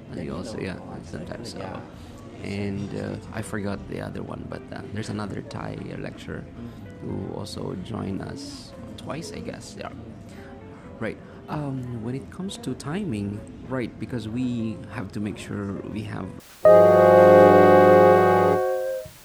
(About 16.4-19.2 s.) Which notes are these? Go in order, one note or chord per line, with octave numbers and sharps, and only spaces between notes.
G2 F3 F#4 G#4 C5 D#5